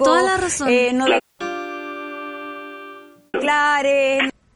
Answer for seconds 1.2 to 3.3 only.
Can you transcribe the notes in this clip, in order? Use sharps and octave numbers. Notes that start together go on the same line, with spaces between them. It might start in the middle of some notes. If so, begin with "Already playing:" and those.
D4 F4 G4